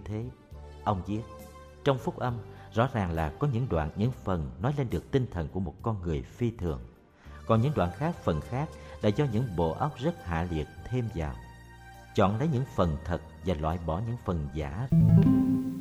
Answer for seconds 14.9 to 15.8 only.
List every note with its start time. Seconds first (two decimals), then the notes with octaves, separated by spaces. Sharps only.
14.92 E3
15.00 A2
15.09 E3
15.17 G3
15.26 C4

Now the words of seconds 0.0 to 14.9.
thế. Ông viết, trong phúc âm rõ ràng là có những đoạn những phần nói lên được tinh thần của một con người phi thường. Còn những đoạn khác phần khác là do những bộ óc rất hạ liệt thêm vào. Chọn lấy những phần thật và loại bỏ những phần giả